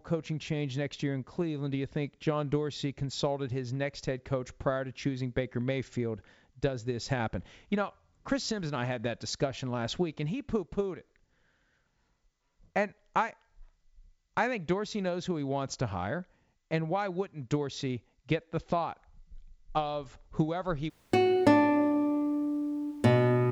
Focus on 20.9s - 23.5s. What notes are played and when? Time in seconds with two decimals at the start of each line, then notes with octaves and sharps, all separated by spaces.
21.13 F#4
21.47 D4
23.04 B2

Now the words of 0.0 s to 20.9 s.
coaching change next year in Cleveland, do you think John Dorsey consulted his next head coach prior to choosing Baker Mayfield? Does this happen? You know, Chris Sims and I had that discussion last week, and he poo-pooed it. And I, I think Dorsey knows who he wants to hire, and why wouldn't Dorsey get the thought of whoever he